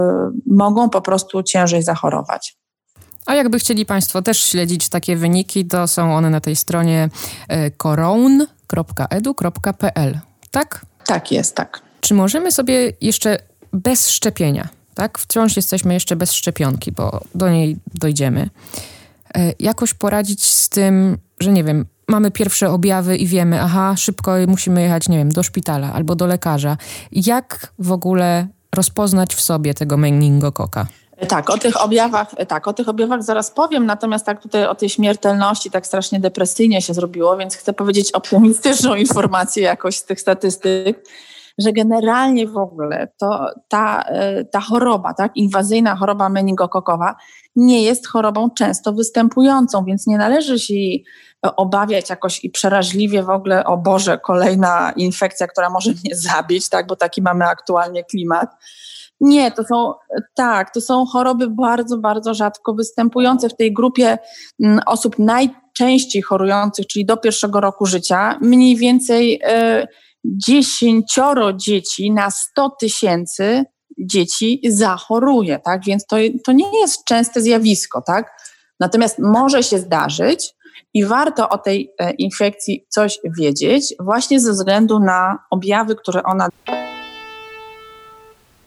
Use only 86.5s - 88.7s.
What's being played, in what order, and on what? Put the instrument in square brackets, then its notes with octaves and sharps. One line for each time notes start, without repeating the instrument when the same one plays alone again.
[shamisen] B3 D#4 [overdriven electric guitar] A4